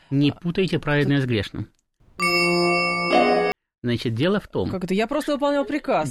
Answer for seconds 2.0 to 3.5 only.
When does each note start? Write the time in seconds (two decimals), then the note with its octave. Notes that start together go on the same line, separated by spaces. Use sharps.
2.20 F3 D6 C#7
3.10 B3 G#4 D#5 F#5